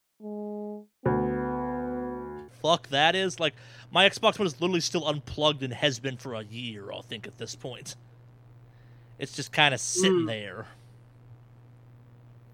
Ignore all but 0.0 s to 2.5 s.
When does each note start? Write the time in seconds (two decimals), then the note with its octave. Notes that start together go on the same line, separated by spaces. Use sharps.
0.22 G#3
1.06 D2 B3